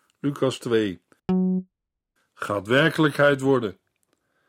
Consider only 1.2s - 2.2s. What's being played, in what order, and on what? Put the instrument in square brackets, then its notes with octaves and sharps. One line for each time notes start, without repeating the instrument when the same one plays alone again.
[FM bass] F#3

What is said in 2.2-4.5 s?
gaat werkelijkheid worden.